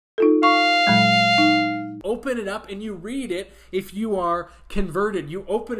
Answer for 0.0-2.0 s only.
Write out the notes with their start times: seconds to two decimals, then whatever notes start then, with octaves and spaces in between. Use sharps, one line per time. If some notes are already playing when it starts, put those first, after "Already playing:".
0.18 D#4 F4 A4
0.43 F5 C#6
0.87 A#2 F#3 G#3
1.38 D#4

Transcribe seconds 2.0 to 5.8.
open it up and you read it if you are converted. You open